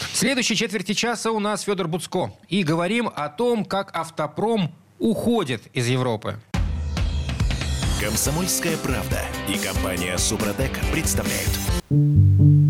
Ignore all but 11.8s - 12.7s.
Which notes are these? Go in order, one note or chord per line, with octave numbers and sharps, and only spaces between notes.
D3
G2
D3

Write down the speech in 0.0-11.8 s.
В следующей четверти часа у нас Федор Буцко. И говорим о том, как автопром уходит из Европы. Комсомольская правда и компания Супротек представляют.